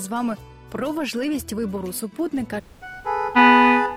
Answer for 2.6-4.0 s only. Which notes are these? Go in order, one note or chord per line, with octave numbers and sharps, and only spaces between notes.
F#5
G#4 A4 B4
B3 G#4 B4 A5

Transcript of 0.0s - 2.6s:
з вами про важливість вибору супутника